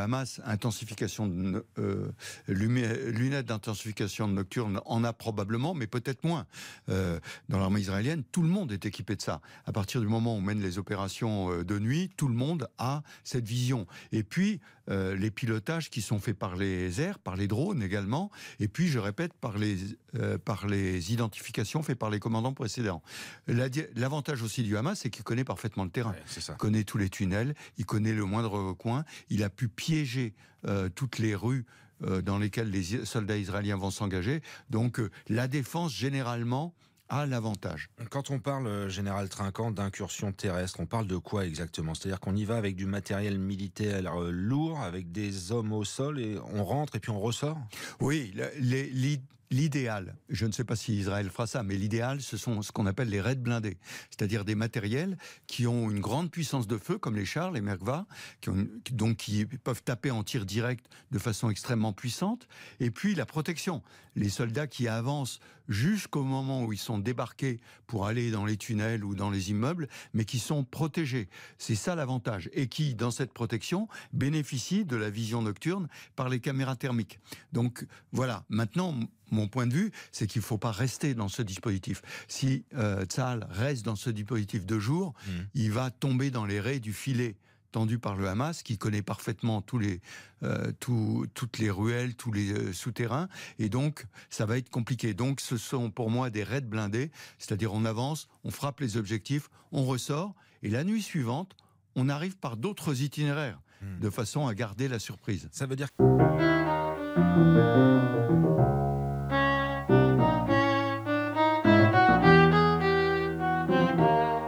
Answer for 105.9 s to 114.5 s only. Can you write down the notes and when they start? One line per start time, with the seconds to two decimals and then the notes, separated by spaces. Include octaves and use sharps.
105.99 C2 C3
106.19 D#2 D#3
106.39 E4
106.67 D#4
106.96 D4
107.16 F2 F3
107.36 E2 E3
107.55 A#2 A#3
107.75 C3 C4
107.95 B2 B3
108.13 A#2 A#3
108.29 E2 E3
108.43 D#2 D#3
108.58 C#2 C#3
109.31 C#4
109.89 C2 C3 D4
110.18 A#1 A#2 D#4
110.48 A2 C#4
111.06 D4
111.35 D#4
111.65 G#2 E4
111.79 A2
111.93 A2 F#4
112.08 A#1 A#2
112.22 E2 E3 G4
112.52 G#4
112.81 G4
113.40 F#4
113.69 F#3 C4
113.79 F3
113.89 E3
113.98 D#2 D#3 A#3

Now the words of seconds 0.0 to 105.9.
Hamas, intensification de euh, lunettes d'intensification nocturne en a probablement, mais peut-être moins. Euh, dans l'armée israélienne, tout le monde est équipé de ça. À partir du moment où on mène les opérations euh, de nuit, tout le monde a cette vision. Et puis, euh, les pilotages qui sont faits par les airs, par les drones également, et puis, je répète, par les, par les identifications faites par les commandants précédents. L'avantage aussi du Hamas, c'est qu'il connaît parfaitement le terrain ça. il connaît tous les tunnels, il connaît le moindre coin, il a pu piéger euh, toutes les rues euh, dans lesquelles les soldats israéliens vont s'engager. Donc euh, la défense, généralement, a l'avantage. Quand on parle, général Trinquant, d'incursion terrestre, on parle de quoi exactement? C'est-à-dire qu'on y va avec du matériel militaire lourd, avec des hommes au sol, et on rentre et puis on ressort? Oui, les- l'idéal, je ne sais pas si Israël fera ça, mais l'idéal, ce sont ce qu'on appelle les raids blindés, c'est-à-dire des matériels qui ont une grande puissance de feu, comme les chars, les Merkava, qui donc qui peuvent taper en tir direct de façon extrêmement puissante, et puis la protection, les soldats qui avancent jusqu'au moment où ils sont débarqués pour aller dans les tunnels ou dans les immeubles, mais qui sont protégés. C'est ça l'avantage, et qui, dans cette protection, bénéficient de la vision nocturne par les caméras thermiques. Donc voilà, maintenant, mon point de vue, c'est qu'il ne faut pas rester dans ce dispositif. Si euh, Tzahal reste dans ce dispositif de jour, Mhm. il va tomber dans les raies du filet tendu par le Hamas, qui connaît parfaitement tous les, euh, tout- toutes les ruelles, tous les euh, souterrains, et donc ça va être compliqué. Donc ce sont pour moi des raids blindés, c'est-à-dire on avance, on frappe les objectifs, on ressort, et la nuit suivante, on arrive par d'autres itinéraires, Mhm. de façon à garder la surprise. Ça veut dire